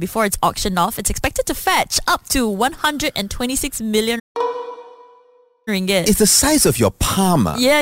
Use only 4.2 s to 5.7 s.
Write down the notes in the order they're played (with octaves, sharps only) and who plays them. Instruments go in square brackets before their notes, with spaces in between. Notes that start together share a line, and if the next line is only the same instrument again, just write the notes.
[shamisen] A#4 B4